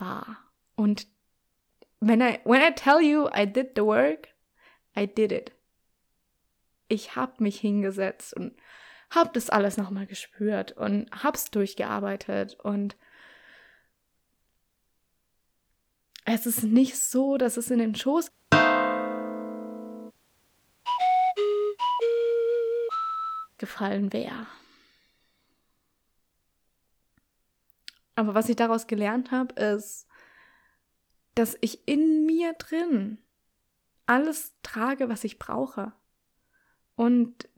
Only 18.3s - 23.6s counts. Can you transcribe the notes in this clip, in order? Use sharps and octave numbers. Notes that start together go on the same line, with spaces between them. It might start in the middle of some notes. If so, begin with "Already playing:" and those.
A3 B3 D#4 C5 F5
B5
F#5
G#4
B5
A#4
E6